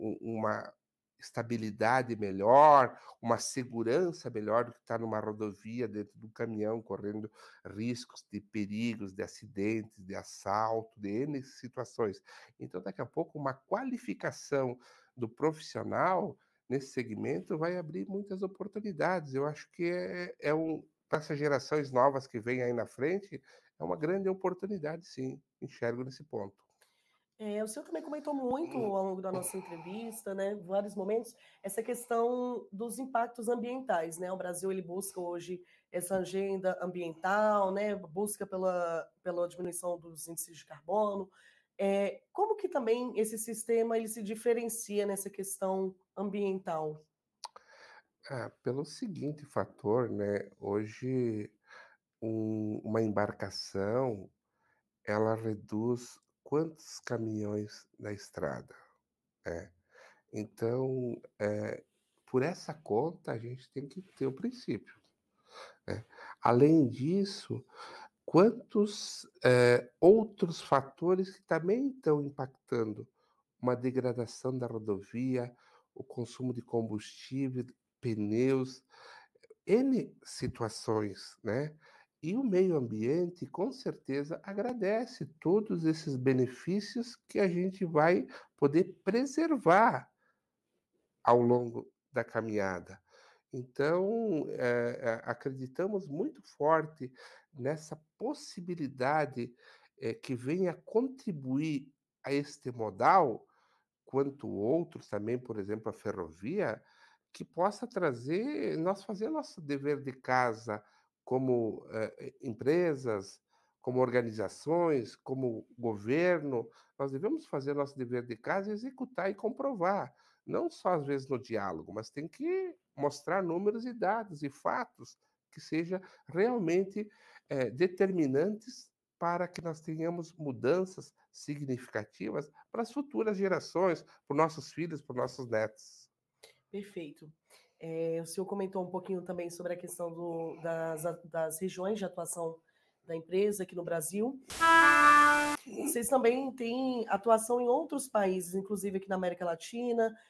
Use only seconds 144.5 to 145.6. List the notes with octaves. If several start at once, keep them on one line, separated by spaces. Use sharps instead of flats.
E4
D4
D4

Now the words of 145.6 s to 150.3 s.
Vocês também têm atuação em outros países, inclusive aqui na América Latina.